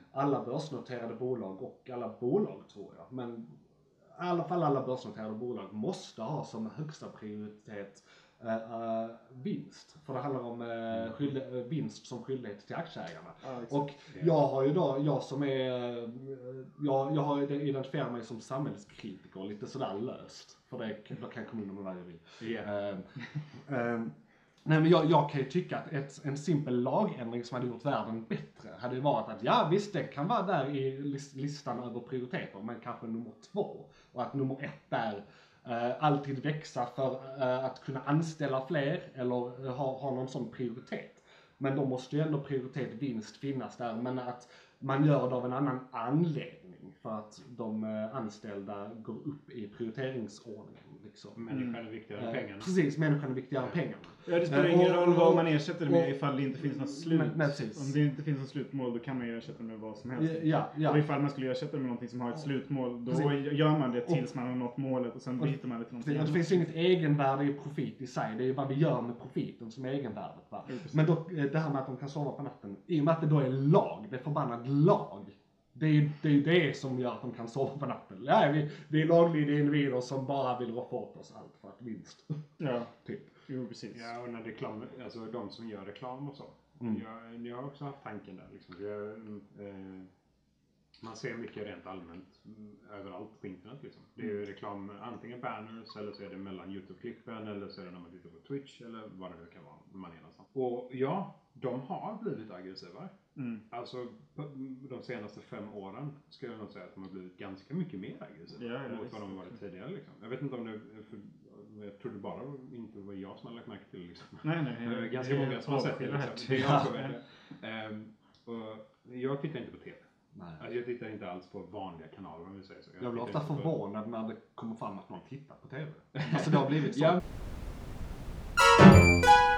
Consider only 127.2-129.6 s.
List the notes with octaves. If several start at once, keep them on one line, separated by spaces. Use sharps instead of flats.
A#4 C#5 B5 E6 F6
C#3 E3 F#3 G3 D#4 A4
F2 D7
B4 G#5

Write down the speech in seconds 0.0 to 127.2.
Alla börsnoterade bolag och alla bolag tror jag, men i alla fall alla börsnoterade bolag måste ha som högsta prioritet eh, eh, vinst. För det handlar om uh, skyldig, eh, vinst som skyldighet till aktieägarna. Exakt. och jag har ju då, jag som är, eh, jag, jag har identifierat mig som samhällskritiker lite sådär löst. För det, då kan jag komma undan med vad jag vill. Ehm, ehm, nej men jag, jag kan ju tycka att ett, en simpel lagändring som hade gjort världen bättre hade ju varit att ja visst det kan vara där i lis- listan över prioriteter men kanske nummer två. Och att nummer ett är eh, Eh, alltid växa för eh, att kunna anställa fler eller ha, ha någon sån prioritet. Men då måste ju ändå prioritet vinst finnas där men att man gör det av en annan anledning för att de eh, anställda går upp i prioriteringsordningen. Liksom. Människan är viktigare än Eh, pengarna. Precis, människan är viktigare än pengarna. Ja, det spelar Eh, ingen och- roll vad och- man ersätter det med och- ifall det inte finns något slut. Nej, precis. Om det inte finns något slutmål då kan man ersätta det med vad som helst. Ja, ja. Och ifall man skulle ersätta det med någonting som har ett slutmål då Precis. gör man det tills man har nått målet och sen byter man det till någonting Det, det annat. finns inget egenvärde i profit i sig, det är vad vi gör med profiten som är egenvärdet. Va? Precis. Men då, eh, det här med att de kan sova på natten, i och med att det då är lag, det är förbannat lag. Det är ju det, det som gör att de kan sova på natten. Ja, vi, vi är laglydiga individer som bara vill roffa åt oss allt för att vinst. Ja, Typ. jo precis. Ja, och när reklam, alltså de som gör reklam och så. Mm. Jag, jag har också haft tanken där. Liksom. Jag, eh, man ser mycket rent allmänt mm, överallt på internet. Liksom. Det är Mm. ju reklam, antingen banners eller så är det mellan YouTube-klippen eller så är det när man tittar på Twitch eller vad det nu kan vara. Man är någonstans. Och ja, de har blivit aggressivare. Mm. Alltså de senaste fem åren skulle jag nog säga att de har blivit ganska mycket mer aggressiva Ja, ja, mot vad de varit tidigare. Liksom. Jag vet inte om det, för, jag trodde bara inte var jag som hade lagt märke till det. Liksom. Nej, nej. Det är ganska det många som har sett det. Liksom. Det är avskyvärt. ja. Ehm, och jag tittar inte på TV. Nej. Alltså, jag tittar inte alls på vanliga kanaler om vi säger så. Jag blir tittar ofta på- förvånad när det kommer fram att någon tittar på TV. Alltså det har blivit så Ja pass.